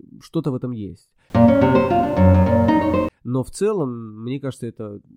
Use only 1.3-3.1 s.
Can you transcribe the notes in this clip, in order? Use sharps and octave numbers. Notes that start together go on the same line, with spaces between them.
A#2
C#4
C3
C5
F4
D4
F#2
F#2
A#2
D#4
C#5
C5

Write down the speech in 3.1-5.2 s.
Но в целом, мне кажется, это...